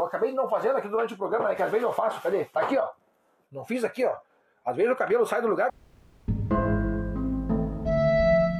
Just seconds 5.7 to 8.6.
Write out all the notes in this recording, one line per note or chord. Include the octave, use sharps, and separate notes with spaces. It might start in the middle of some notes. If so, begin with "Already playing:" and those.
G#2 G3
G#1 E2 G#3 E4 C5
C4
D#3 A3
D3 E5
F3 B3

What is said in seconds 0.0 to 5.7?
acabei não fazendo aqui durante o programa, né, que às vezes eu faço, cadê? Tá aqui, ó. Não fiz aqui, ó. Às vezes o cabelo sai do lugar